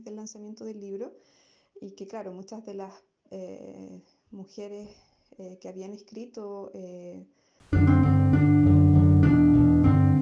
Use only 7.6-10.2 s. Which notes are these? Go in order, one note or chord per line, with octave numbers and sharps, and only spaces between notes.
F#2 D3 D4
C4
G2 D3 C4
G2 D3 D4
F#2 D3
F#2 D3
E2 B2 D4
E2 B2
G2 D3 C4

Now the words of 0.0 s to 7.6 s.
del lanzamiento del libro y que claro, muchas de las mujeres eh, que habían escrito eh,